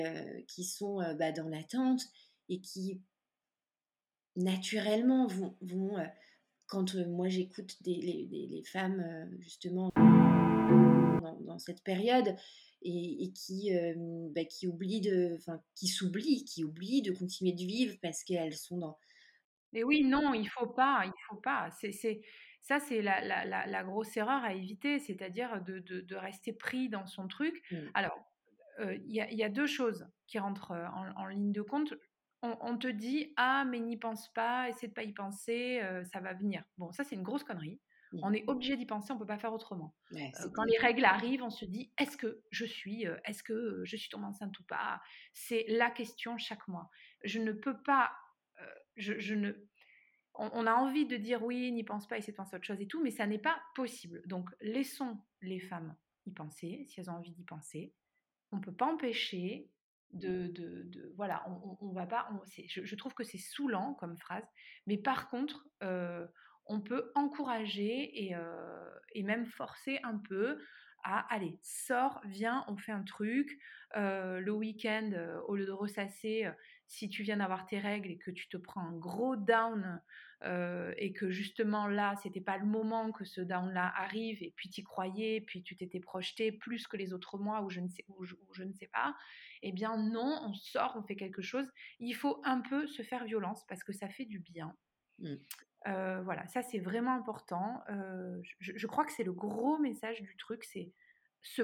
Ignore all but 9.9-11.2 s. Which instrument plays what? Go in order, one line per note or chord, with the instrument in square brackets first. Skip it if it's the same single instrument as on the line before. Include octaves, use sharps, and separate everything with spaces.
[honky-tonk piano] F2 A2 [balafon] D3 A3 C4
[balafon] D3 A3 C4 F4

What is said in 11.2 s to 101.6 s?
dans, dans, cette période et, et qui, bah, qui oublient de, enfin qui s'oublient, qui oublient de continuer de vivre parce qu'elles sont dans. Mais oui, non, il faut pas, il faut pas. C'est, c'est, ça, c'est la, la, la, grosse erreur à éviter, c'est-à-dire de, de, de, rester pris dans son truc. Mmh. Alors, il y, y, a deux choses qui rentrent en, en ligne de compte on, te dit ah mais n'y pense pas, essaie de pas y penser, euh, ça va venir. Bon, ça c'est une grosse connerie. On est obligé d'y penser, on peut pas faire autrement. Euh, quand les règles arrivent, on se dit est-ce que je suis, euh, est-ce que je suis tombée enceinte ou pas? C'est la question chaque mois. Je ne peux pas, je, ne, on, a envie de dire oui, n'y pense pas, essaie de penser à autre chose et tout, mais ça n'est pas possible. Donc laissons les femmes y penser si elles ont envie d'y penser. On peut pas empêcher de, de, voilà, on, va pas. je, trouve que c'est saoulant comme phrase, mais par contre, euh, on peut encourager et, euh, et, même forcer un peu à aller, sors, viens, on fait un truc. Euh, le week-end, au lieu de ressasser, si tu viens d'avoir tes règles et que tu te prends un gros down euh, et que justement là, c'était pas le moment que ce down-là arrive, et puis tu croyais, puis tu t'étais projeté plus que les autres mois où je ne sais, où je, ne sais pas, eh bien non, on sort, on fait quelque chose. Il faut un peu se faire violence parce que ça fait du bien. Mmh. Euh, voilà, ça c'est vraiment important. Euh, je, crois que c'est le gros message du truc, c'est se